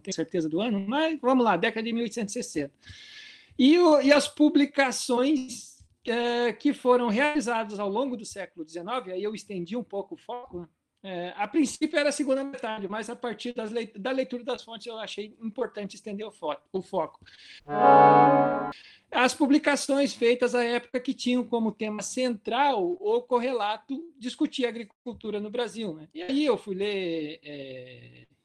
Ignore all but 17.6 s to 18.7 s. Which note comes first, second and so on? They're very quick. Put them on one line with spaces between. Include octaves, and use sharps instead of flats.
D3 G#3 B3 C#4